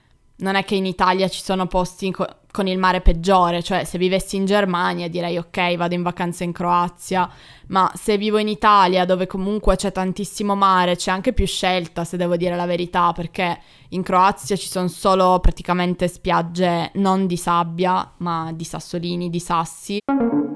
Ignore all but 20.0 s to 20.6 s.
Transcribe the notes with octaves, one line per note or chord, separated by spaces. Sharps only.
C#4
A#3
D3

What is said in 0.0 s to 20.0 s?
non è che in Italia ci sono posti co- con il mare peggiore, cioè se vivessi in Germania direi ok, vado in vacanza in Croazia, ma se vivo in Italia dove comunque c'è tantissimo mare, c'è anche più scelta, se devo dire la verità, perché in Croazia ci sono solo praticamente spiagge non di sabbia, ma di sassolini, di sassi,